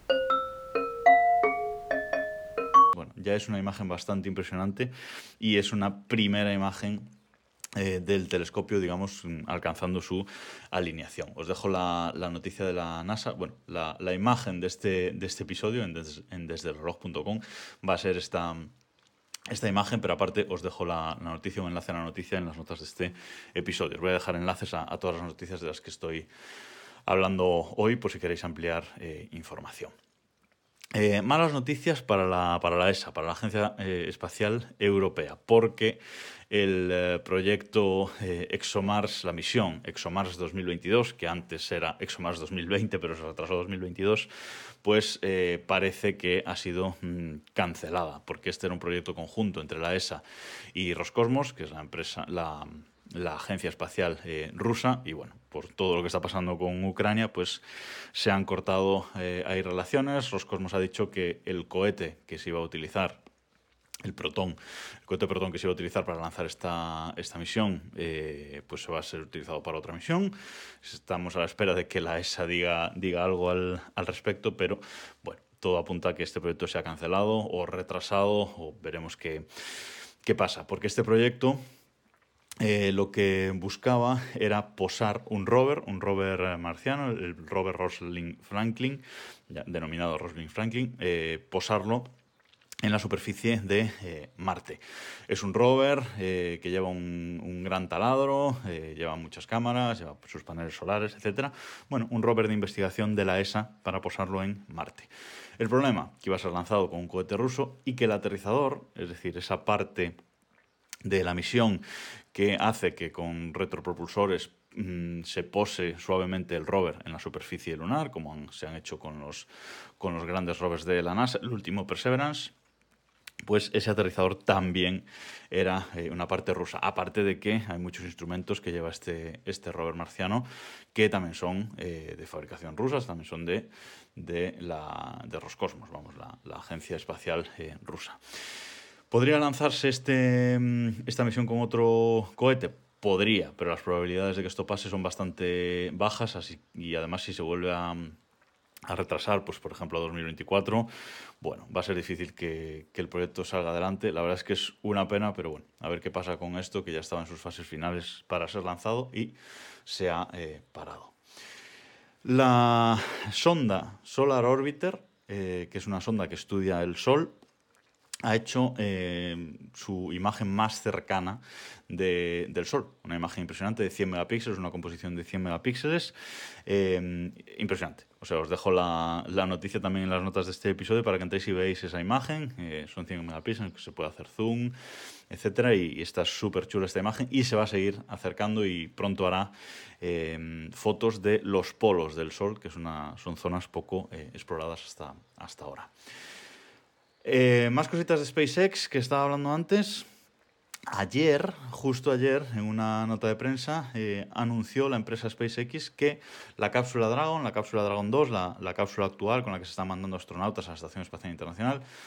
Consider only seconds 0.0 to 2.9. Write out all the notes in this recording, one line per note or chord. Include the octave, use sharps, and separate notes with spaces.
C5
E6
A#4
F5
G#4
D#5
D#5
A#4
C#6